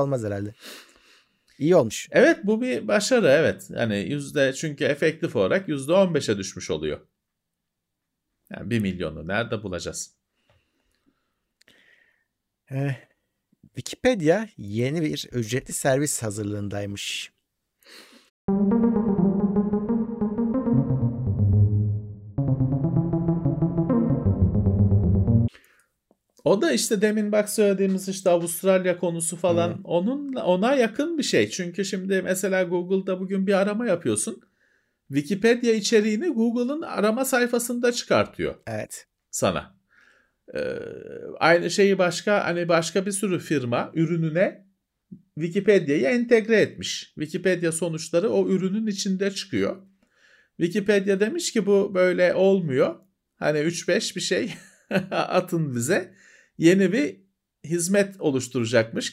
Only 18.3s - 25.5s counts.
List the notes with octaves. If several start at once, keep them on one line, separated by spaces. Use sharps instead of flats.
G3
G#3
A#3
A#3
G#3
G3
F3
G3
G#3
G#3
G#3
A#3
G#3
A#3
C4
A#3
C3
C#3
C3
A#2
G2
G#2
G2
G#2
C#3
C3
C3
C#3
E3
E3
E3
E3
C#3
E3
E3
C4
A#3
C#3
G2
F2
G#2
G2
G#2
G2
F2
G2
A#2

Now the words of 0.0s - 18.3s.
olmaz herhalde. İyi olmuş. Evet bu bir başarı evet. Yani yüzde çünkü efektif olarak yüzde 15'e düşmüş oluyor. Yani 1 milyonu nerede bulacağız? Ee, Wikipedia yeni bir ücretli servis hazırlığındaymış.